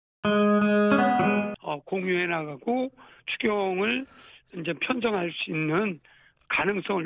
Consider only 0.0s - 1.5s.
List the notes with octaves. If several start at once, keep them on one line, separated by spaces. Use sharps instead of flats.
G#3
G#3
C#4
B3
F#3
G#3